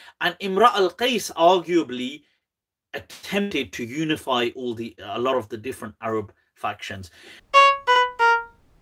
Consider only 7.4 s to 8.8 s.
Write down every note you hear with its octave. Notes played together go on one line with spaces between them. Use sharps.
C#5
B4
A#4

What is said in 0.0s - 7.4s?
And Imra al Qais arguably attempted to unify all the a lot of the different Arab factions.